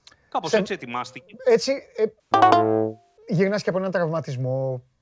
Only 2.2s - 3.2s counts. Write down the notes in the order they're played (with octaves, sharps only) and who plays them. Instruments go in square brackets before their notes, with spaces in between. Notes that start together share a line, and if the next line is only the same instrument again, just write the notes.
[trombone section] A2 [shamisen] G4
[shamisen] F#4
F4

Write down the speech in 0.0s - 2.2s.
Κάπως Σε- έτσι ετοιμάστηκε. Έτσι ε,